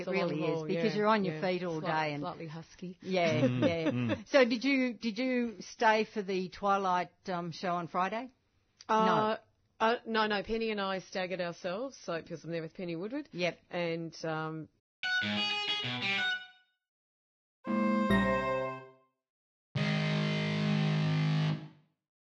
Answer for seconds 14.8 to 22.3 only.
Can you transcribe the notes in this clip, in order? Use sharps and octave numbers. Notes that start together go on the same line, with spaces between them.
F#5
G#2
G#4
G#4
G#4
B2
G3
F#5
G#3 A#3 E4 C5
A#1 C3 G3 C#5 E5 A#5 A#6
D#3 G#3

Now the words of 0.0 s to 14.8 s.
It's it really haul, is because yeah, you're on your yeah. feet all Slight- day and Slightly husky. yeah, yeah. So did you did you stay for the Twilight um, show on Friday? Uh, no. uh, no, no. Penny and I staggered ourselves, so because I'm there with Penny Woodward. Yep. And um,